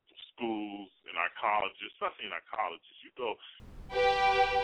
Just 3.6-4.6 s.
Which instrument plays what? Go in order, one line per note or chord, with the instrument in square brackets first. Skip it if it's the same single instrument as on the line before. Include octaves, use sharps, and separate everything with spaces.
[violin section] G4 B4 G5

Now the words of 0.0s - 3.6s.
schools, in our colleges, especially in our colleges. You go,